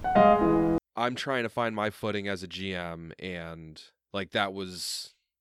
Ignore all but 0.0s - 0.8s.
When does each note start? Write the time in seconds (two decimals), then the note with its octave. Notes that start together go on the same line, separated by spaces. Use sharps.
0.04 F#5
0.15 G#3 D#5 F5
0.41 E3